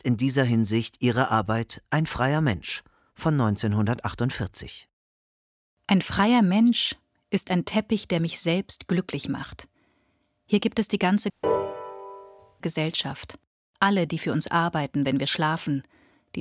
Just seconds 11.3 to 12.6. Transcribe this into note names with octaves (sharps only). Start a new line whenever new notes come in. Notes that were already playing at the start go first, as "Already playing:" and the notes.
D#4 G4 A4 B4 D5 B5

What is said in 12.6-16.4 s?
Gesellschaft, alle, die für uns arbeiten, wenn wir schlafen, die